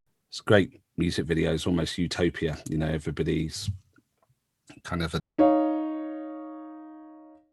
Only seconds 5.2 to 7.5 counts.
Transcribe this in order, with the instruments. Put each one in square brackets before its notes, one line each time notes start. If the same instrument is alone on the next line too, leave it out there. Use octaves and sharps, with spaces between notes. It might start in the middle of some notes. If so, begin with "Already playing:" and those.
[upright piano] D#4 C#5 F5